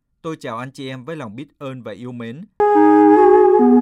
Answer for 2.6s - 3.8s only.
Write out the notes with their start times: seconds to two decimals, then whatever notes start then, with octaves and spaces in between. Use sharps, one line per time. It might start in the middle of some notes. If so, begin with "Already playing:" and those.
Already playing: G#4
2.75 D#4
3.17 F#4
3.59 B3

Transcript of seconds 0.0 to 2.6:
tôi chào anh chị em với lòng biết ơn và yêu mến.